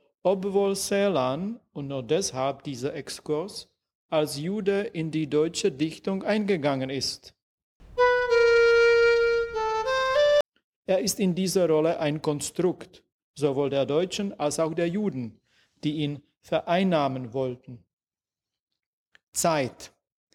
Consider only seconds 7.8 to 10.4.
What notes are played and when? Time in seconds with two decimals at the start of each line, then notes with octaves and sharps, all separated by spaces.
7.97 B4
8.28 A#4
9.53 A4
9.84 C5
10.15 D5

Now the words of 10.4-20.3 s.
Er ist in dieser Rolle ein Konstrukt, sowohl der Deutschen als auch der Juden, die ihn vereinnahmen wollten. Zeit.